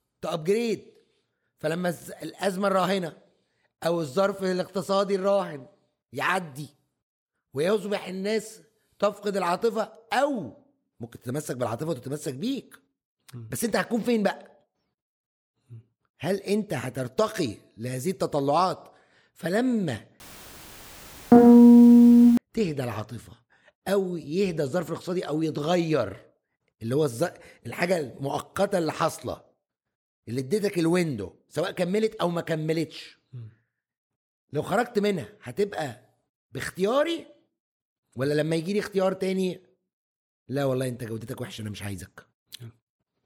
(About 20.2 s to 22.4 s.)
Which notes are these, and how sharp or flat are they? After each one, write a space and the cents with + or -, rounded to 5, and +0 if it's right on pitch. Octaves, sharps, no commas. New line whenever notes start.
A#3 +40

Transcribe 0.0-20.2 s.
تابجريد فلما الأزمة الراهنة أو الظرف الاقتصادي الراهن يعدي ويصبح الناس تفقد العاطفة أو ممكن تتمسك بالعاطفة وتتمسك بيك. بس أنت هتكون فين بقى؟ هل انت هترتقي لهذه التطلعات؟ فلما